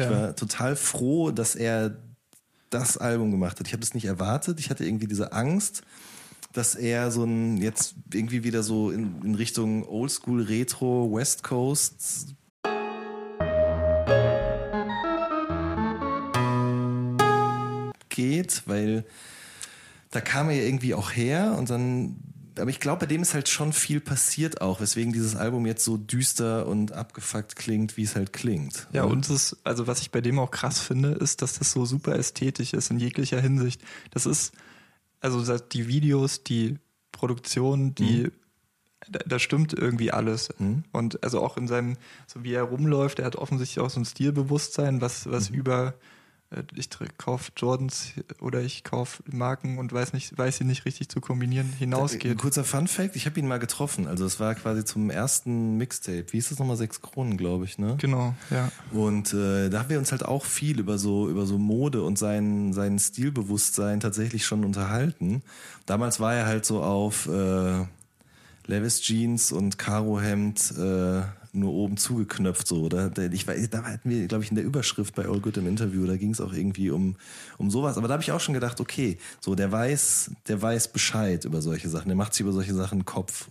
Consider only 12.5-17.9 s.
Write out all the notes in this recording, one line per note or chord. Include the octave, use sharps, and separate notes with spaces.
A3 F#4 G#4
E2 D#5
A#2 G3 G#4 C#5
F1
G#3
A#5
E4
E5
D#4
E2
A3
C#4
B2
G#4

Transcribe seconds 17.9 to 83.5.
geht, weil da kam er ja irgendwie auch her und dann aber ich glaube, bei dem ist halt schon viel passiert auch, weswegen dieses Album jetzt so düster und abgefuckt klingt, wie es halt klingt. Ja, und es, also was ich bei dem auch krass finde, ist, dass das so super ästhetisch ist in jeglicher Hinsicht. Das ist, also die Videos, die Produktion, die, mhm. Da, da, stimmt irgendwie alles. Mhm. Und also auch in seinem, so wie er rumläuft, er hat offensichtlich auch so ein Stilbewusstsein, was, was mhm. über äh, ich kaufe Jordans oder ich kaufe Marken und weiß nicht, weiß sie nicht richtig zu kombinieren, hinausgeht. Ein kurzer Fun Fact, ich habe ihn mal getroffen. Also es war quasi zum ersten Mixtape. Wie ist das nochmal? Sechs Kronen, glaube ich, ne? Genau, ja. Und äh, da haben wir uns halt auch viel über so, über so Mode und sein, sein Stilbewusstsein tatsächlich schon unterhalten. Damals war er halt so auf äh, Levis Jeans und Karo Hemd, äh, nur oben zugeknöpft so. Oder ich weiß, da hatten wir, glaube ich, in der Überschrift bei All Good im Interview, da ging es auch irgendwie um, um sowas. Aber da habe ich auch schon gedacht, okay, so der weiß, der weiß Bescheid über solche Sachen, der macht sich über solche Sachen Kopf.